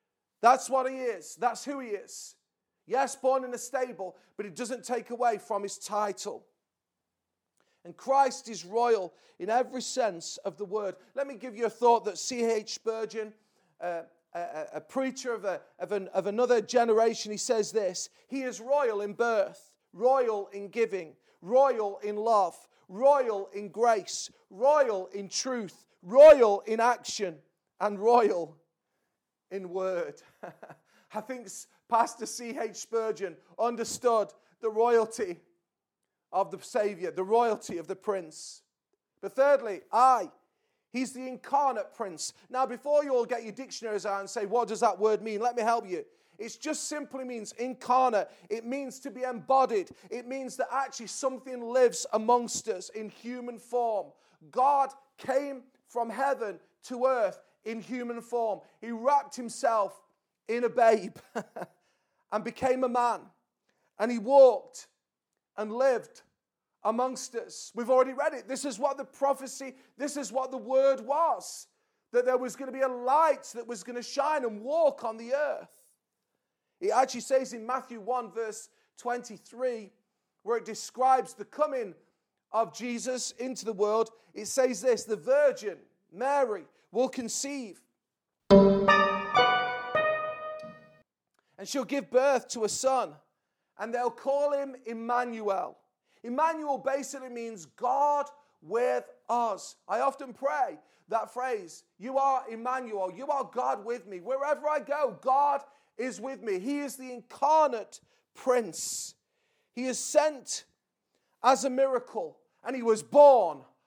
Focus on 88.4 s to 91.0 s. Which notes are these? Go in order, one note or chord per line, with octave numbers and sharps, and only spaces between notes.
G3
D5 A#5 D#6
B4 F#5 D6
D#5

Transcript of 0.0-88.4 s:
that's what he is. That's who he is. Yes, born in a stable, but it doesn't take away from his title. And Christ is royal in every sense of the word. Let me give you a thought that C.H. Spurgeon, uh, a, a, preacher of, a, of, an, of another generation, he says this He is royal in birth, royal in giving, royal in love, royal in grace, royal in truth, royal in action, and royal in word. I think Pastor C.H. Spurgeon understood the royalty of the Savior, the royalty of the Prince. But thirdly, I, He's the incarnate prince. Now, before you all get your dictionaries out and say, what does that word mean? Let me help you. It just simply means incarnate. It means to be embodied. It means that actually something lives amongst us in human form. God came from heaven to earth in human form. He wrapped himself in a babe and became a man. And he walked and lived amongst us. We've already read it. This is what the prophecy, this is what the word was that there was going to be a light that was going to shine and walk on the earth. It actually says in Matthew 1, verse 23, where it describes the coming of Jesus into the world, it says this the Virgin, Mary, will conceive